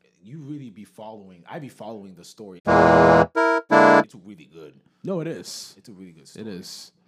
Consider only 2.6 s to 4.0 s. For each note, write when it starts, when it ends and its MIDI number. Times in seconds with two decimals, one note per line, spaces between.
2.67 3.22 40
2.67 3.22 46
2.67 3.22 52
2.67 3.22 56
2.67 3.22 58
3.36 3.58 64
3.36 3.58 70
3.71 4.00 50
3.71 4.00 56
3.71 4.00 58
3.71 4.00 62
3.71 4.00 64